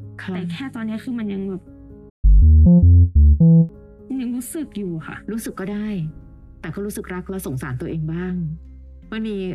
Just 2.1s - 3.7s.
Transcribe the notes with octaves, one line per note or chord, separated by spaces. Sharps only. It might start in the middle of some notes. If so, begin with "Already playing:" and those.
G1
D#2
F3
F2
D2
E3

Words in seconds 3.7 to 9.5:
ยังรู้สึกอยู่ค่ะ รู้สึกก็ได้แต่ก็รู้สึกรักและสงสารตัวเองบ้างมันมี